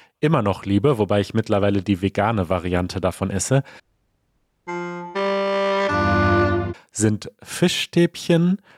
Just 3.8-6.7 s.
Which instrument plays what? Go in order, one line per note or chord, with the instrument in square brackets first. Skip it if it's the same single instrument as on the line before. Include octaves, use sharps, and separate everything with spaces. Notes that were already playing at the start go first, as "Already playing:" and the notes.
[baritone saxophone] F3
G3
[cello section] E2 G2 F4 [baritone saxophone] D4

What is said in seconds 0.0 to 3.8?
immer noch liebe, wobei ich mittlerweile die vegane Variante davon esse,